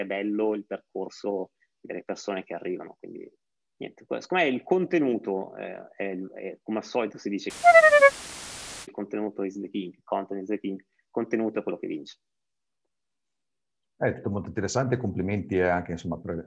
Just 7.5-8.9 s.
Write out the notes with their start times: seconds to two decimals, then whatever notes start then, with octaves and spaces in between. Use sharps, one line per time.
7.64 F5
7.73 E5
7.82 D#5
7.91 D5
8.00 C#5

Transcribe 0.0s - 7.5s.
è bello il percorso delle persone che arrivano. Quindi, niente, secondo me il contenuto, eh, è, è, come al solito si dice,